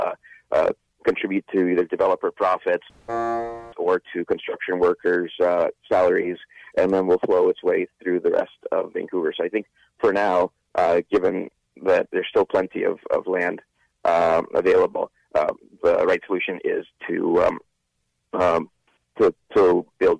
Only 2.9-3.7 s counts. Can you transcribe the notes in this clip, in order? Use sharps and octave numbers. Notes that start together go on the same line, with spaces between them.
A#2